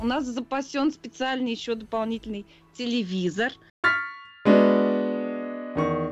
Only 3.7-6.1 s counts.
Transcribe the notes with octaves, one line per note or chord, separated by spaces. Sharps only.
C#6 F6 A6 B6
G#3 B3 D4 F#4 D5
E2 D#3 C#6